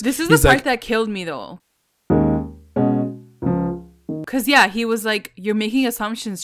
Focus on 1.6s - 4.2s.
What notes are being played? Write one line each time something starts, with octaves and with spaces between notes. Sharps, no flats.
D#2 D#3 G#3 C#4
B2 G#3 C#4 F#4
C#2 C#3 F3
D#3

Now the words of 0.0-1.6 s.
This is the He's part like, that killed me though.